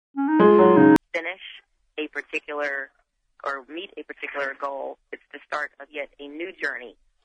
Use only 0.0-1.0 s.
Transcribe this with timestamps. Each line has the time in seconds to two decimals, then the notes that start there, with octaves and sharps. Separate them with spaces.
0.17 C#4
0.28 D#4
0.39 G#3 F4
0.58 F#3
0.77 C#3 D#4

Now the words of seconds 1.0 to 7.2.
finish a particular or meet a particular goal, it's the start of yet a new journey